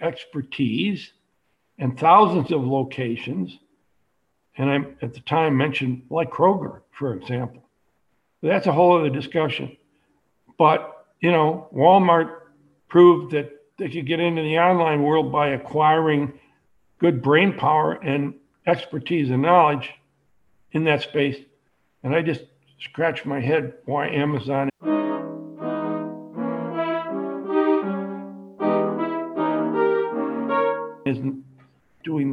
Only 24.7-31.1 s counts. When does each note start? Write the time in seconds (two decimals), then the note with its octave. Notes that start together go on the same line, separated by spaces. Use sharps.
24.83 E3 G#3 C#4 D#4
25.58 E3 G#3 B3 D#4
26.34 E3 A#3 C#4
26.72 E4
27.09 G3 C#4
27.47 D#4 G4
27.85 G3 C#4
28.60 E3 G#3 B3 D#4 G4
28.98 E4
29.36 E3 A#3 C#4 D#4 G4
29.73 G4 A#4
30.11 D#3 A#3 C#4
30.49 A#4 C#5